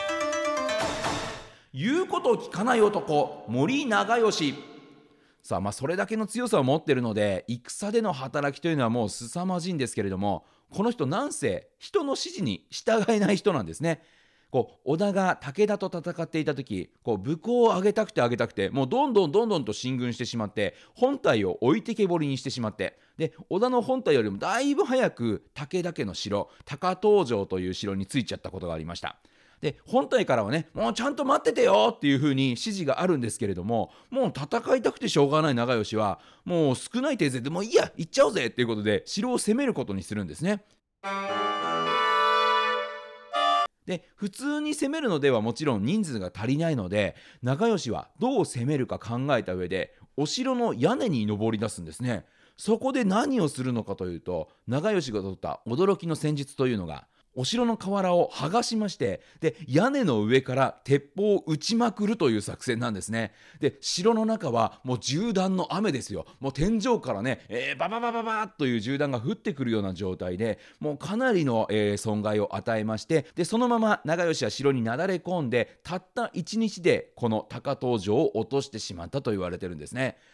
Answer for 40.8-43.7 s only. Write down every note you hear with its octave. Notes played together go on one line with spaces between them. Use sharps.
G3 D6
G#2 D5
E2 E3
A3 A4 B4
D4 G4 D5 D#5 F5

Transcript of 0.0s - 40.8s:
言うことを聞かない男、森長吉。さあ、まあ、それだけの強さを持ってるので、戦での働きというのはもう凄まじいんですけれども、この人なんせ人の指示に従えない人なんですね。こう、織田が武田と戦っていた時、こう、武功を上げたくて上げたくて、もうどんどんどんどんと進軍してしまって、本体を置いてけぼりにしてしまって、で、織田の本体よりもだいぶ早く武田家の城、高東城という城に着いちゃったことがありました。で、本体からはね、もうちゃんと待っててよっていう風に指示があるんですけれども、もう戦いたくてしょうがない長吉は、もう少ない手勢でもういいや、行っちゃおうぜっていうことで、城を攻めることにするんですね。